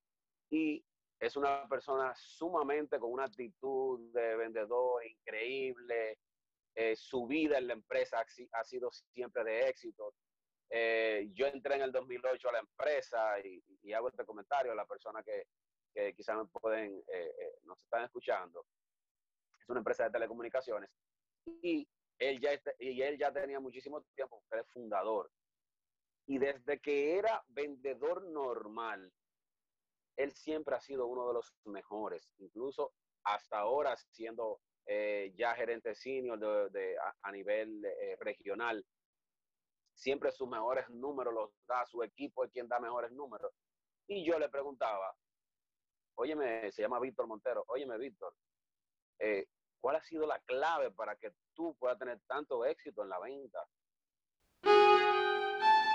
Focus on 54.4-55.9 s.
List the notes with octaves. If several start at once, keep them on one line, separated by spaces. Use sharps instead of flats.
F#4 G#4
G5
A5